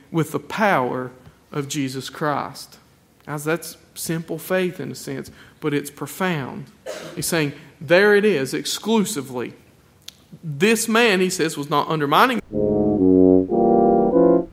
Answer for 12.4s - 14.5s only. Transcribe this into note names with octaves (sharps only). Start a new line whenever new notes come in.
D2 G#2
F#2
C#2 E3 G3 A#3 F4 G4
A1 F3 C#4 E4 B4